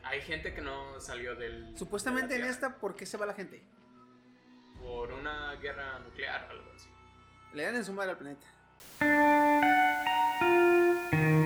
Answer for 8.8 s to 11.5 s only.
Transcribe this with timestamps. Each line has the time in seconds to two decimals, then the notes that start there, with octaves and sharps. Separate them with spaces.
9.01 D4
9.63 F#5
10.07 A#5
10.41 F4
11.13 D#3